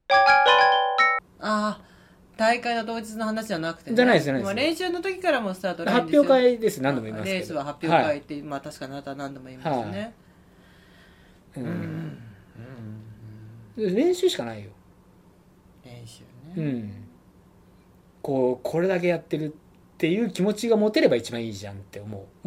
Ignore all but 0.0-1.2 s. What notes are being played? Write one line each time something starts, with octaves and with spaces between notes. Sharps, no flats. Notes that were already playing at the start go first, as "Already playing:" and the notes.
C#5 G5 D6 G#6
G#5 F6 G#6 D7
B4 D5 B5 C6 A6 D#7
G5 G#6
G7
E6 A#6 C#7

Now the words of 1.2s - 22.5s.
ああ大会の当日の話じゃなくて、ね、じゃないですじゃないです。まあ練習の時からもうスタートライン発ですよ。表会です。何度も言いますけど。レースは発表会って、まあ確かにあなたは何度も言いますよね、はい。うん。うん。練習しかないよ。練習ね、うんこうこれだけやってるっていう気持ちが持てれば一番いいじゃんって思う。